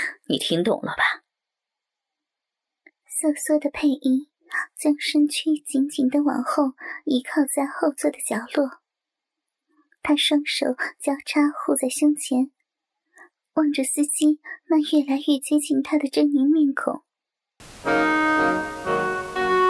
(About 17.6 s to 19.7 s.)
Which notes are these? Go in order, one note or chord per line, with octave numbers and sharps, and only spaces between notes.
C#3 F#3 A#3 D#4
F#2 C#3 F#3 A#3
G#2 D#3 F#3 A#3 F#4
F#2 F#3 A#3 C#4 F#4